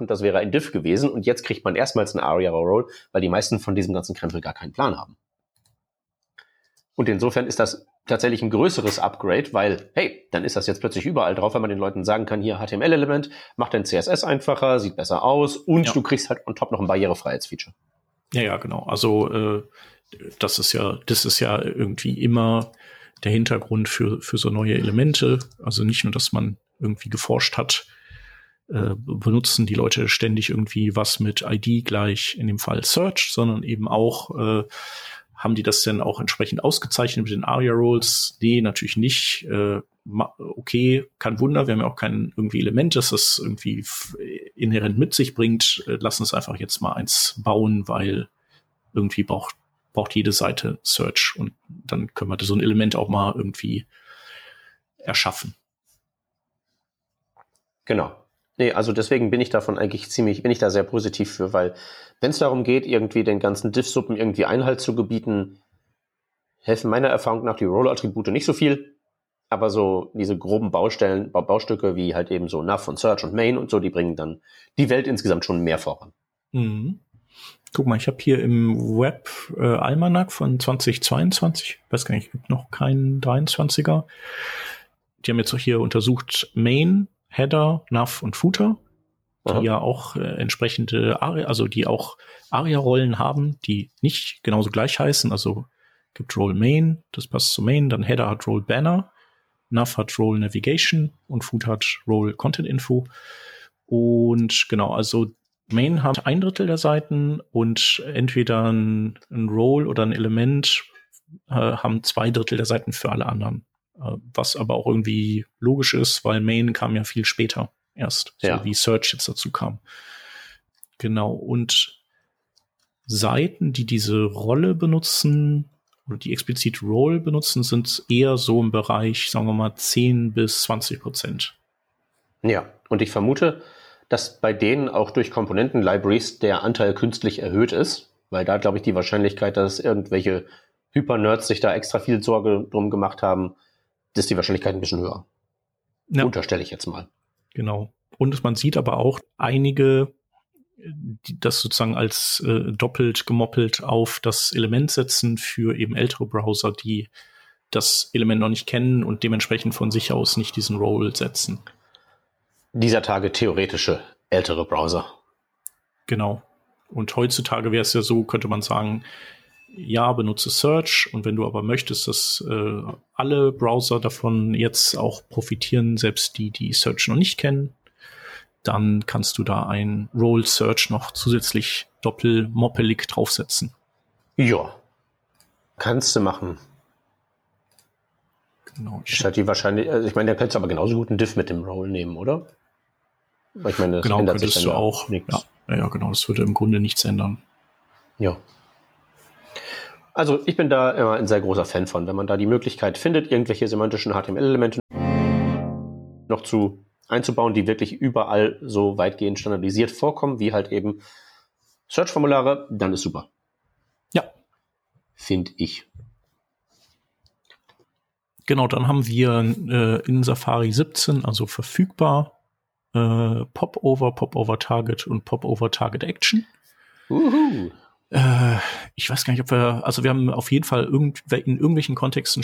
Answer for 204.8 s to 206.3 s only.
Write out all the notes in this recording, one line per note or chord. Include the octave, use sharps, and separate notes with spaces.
F2 C#3 F3 A3 C4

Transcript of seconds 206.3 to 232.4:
noch zu einzubauen, die wirklich überall so weitgehend standardisiert vorkommen, wie halt eben Search-Formulare, dann ist super. Ja. Finde ich. Genau, dann haben wir äh, in Safari 17, also verfügbar, äh, Popover, Popover Target und Popover Target Action. Uhu. Äh, ich weiß gar nicht, ob wir, also wir haben auf jeden Fall irgend, in irgendwelchen Kontexten